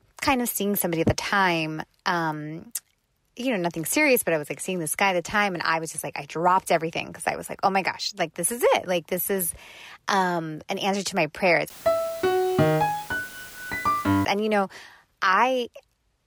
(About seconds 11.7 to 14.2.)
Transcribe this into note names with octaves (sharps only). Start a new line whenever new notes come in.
E5
F#4
D#3
G#5
F#6
B6
D6
G2